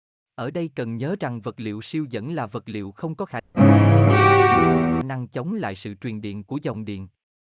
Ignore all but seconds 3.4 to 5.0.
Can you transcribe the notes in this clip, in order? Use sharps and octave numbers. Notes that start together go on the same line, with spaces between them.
G#2 C#3 E3
F#4 G4
E2